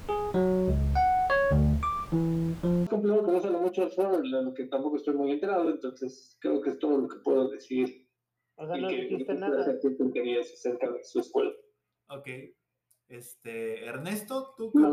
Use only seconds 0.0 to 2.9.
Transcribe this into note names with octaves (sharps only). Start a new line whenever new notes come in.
G#4
F#3
C#2
F#5
C#5
D2
D6
E3
F3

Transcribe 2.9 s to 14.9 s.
complejo que no sale mucho al foro, lo que tampoco estoy muy enterado, entonces creo que es todo lo que puedo decir. O sea, no dijiste nada. acerca de su escuela. Ok. Este, Ernesto, ¿tú qué no,